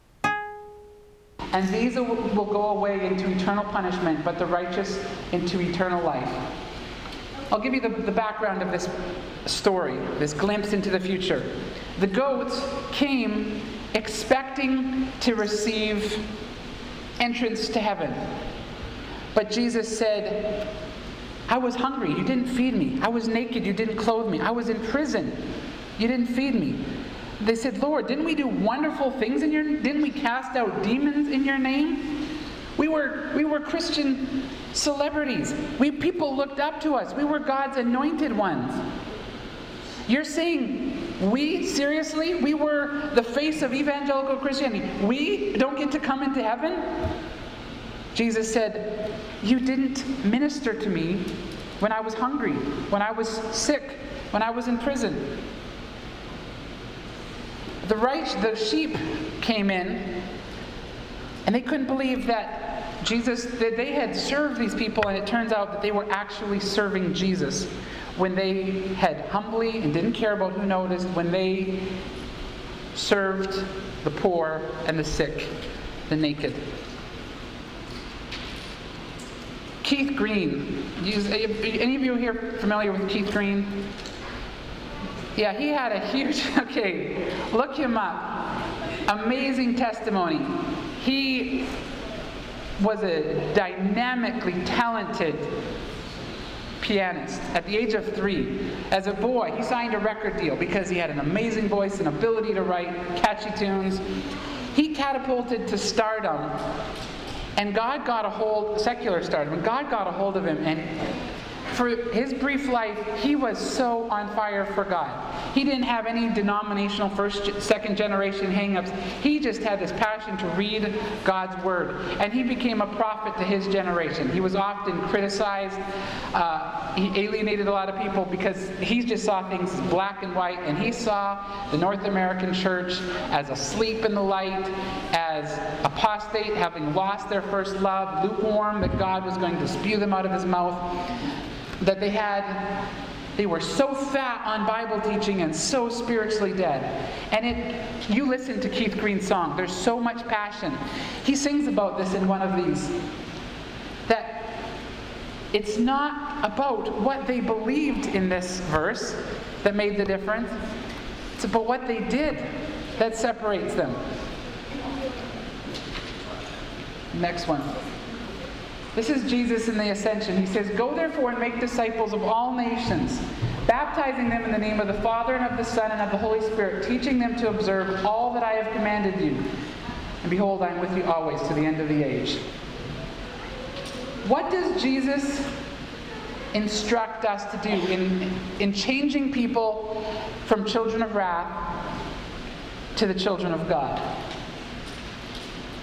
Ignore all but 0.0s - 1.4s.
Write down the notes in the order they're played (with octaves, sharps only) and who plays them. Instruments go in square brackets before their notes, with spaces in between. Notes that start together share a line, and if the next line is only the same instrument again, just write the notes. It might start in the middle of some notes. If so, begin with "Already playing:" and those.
[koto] G#4